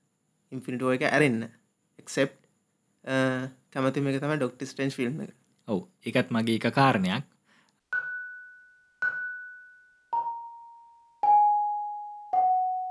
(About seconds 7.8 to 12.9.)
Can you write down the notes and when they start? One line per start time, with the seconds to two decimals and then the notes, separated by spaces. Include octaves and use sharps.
7.93 F#6
9.02 F#6
10.13 A#5
11.23 G#5
12.33 F#5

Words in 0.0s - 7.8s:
ඉන්ෆිනිටෝ එක ඇරෙන්න. එක්සෙප් කැමති මේ තම ඩොක්ට ස්ටේන්ස් ෆිල්ම් එක. ඔවු එකත් මගේ එක කාරණයක්.